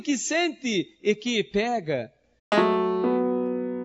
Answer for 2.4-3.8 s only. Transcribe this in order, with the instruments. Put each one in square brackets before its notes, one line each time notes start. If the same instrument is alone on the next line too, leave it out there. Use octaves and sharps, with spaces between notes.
[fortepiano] G#3
[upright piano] F#3 [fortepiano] A3
[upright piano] B3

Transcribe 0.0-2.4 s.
que sente e que pega.